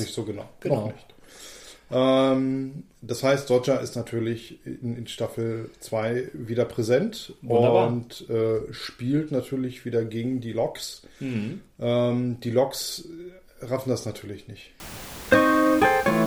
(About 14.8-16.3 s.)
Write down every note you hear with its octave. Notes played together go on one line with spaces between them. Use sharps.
C4 D#4 C5 D#5 C#6
G#4 A4 C5 G5
E3 A3 F4 C#5